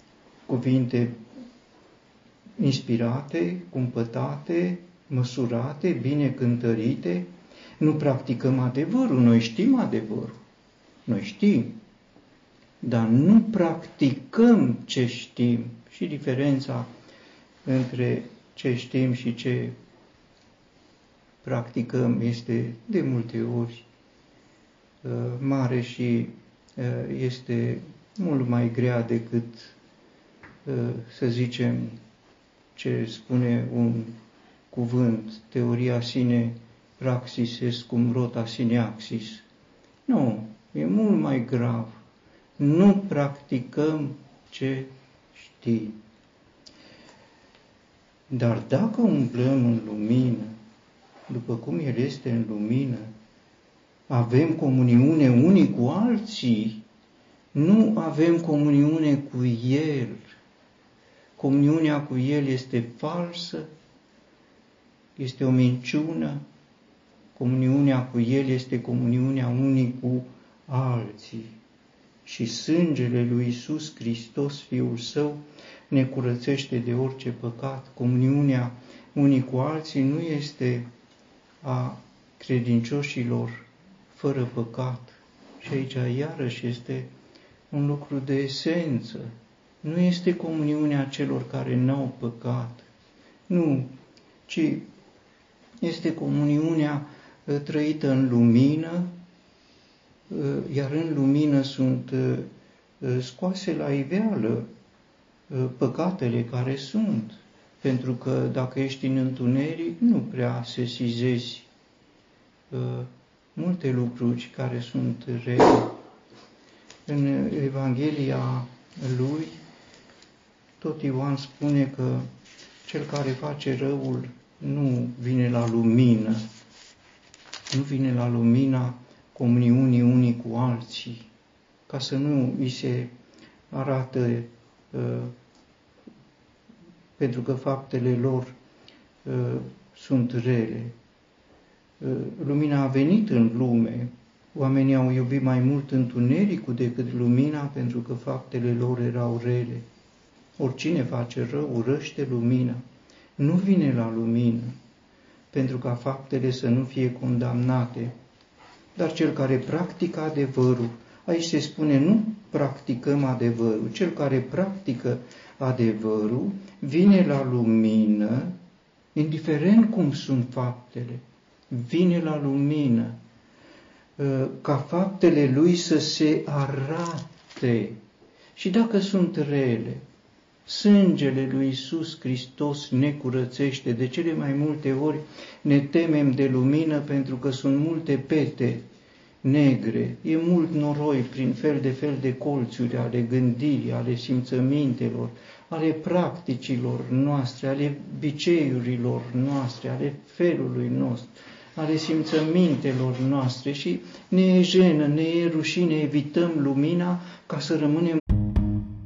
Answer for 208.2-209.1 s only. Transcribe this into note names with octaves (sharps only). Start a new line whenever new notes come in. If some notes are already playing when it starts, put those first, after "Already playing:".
G#2
G#2